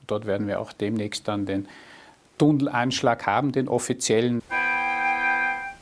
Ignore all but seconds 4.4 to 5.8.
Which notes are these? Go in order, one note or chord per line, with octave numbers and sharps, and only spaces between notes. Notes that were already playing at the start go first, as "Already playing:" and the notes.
B3 E4 C5 G5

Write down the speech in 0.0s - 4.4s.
Dort werden wir auch demnächst dann den Tunnelanschlag haben, den offiziellen.